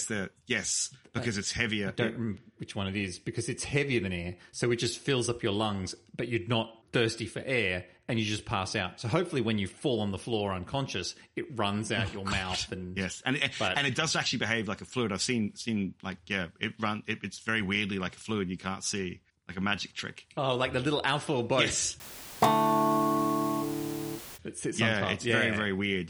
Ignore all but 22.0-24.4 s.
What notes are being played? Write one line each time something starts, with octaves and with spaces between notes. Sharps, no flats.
A2 D3 A3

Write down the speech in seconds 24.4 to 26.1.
that sits on Yeah, top. it's very very weird.